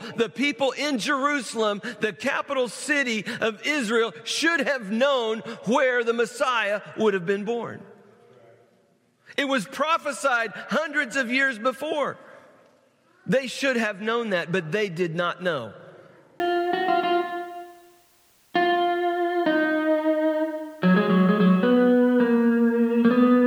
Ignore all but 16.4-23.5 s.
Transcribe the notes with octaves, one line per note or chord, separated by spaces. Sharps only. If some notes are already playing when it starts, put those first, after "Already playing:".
Already playing: F4
F#4
F4
F4
F4
D#4
F#3
G#3
F#3
G#3
F#3
B3
A#3
A#3
B3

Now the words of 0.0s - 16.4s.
The people in Jerusalem, the capital city of Israel, should have known where the Messiah would have been born. It was prophesied hundreds of years before. They should have known that, but they did not know.